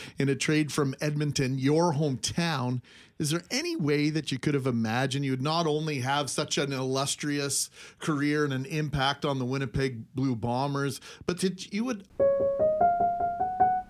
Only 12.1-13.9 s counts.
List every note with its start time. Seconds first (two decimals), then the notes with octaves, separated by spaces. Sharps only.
12.20 C#5
12.40 C#5
12.59 D#5
12.81 F5
13.00 F5
13.20 F5
13.40 F#5
13.60 F#5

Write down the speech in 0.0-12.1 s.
in a trade from Edmonton, your hometown. Is there any way that you could have imagined you would not only have such an illustrious career and an impact on the Winnipeg Blue Bombers, but that you would